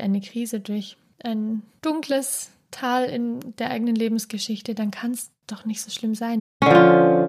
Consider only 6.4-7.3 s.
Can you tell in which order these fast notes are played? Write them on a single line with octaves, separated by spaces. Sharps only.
C#4 D3 F3 F4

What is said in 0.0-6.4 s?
eine Krise, durch ein dunkles Tal in der eigenen Lebensgeschichte, dann kann es doch nicht so schlimm sein,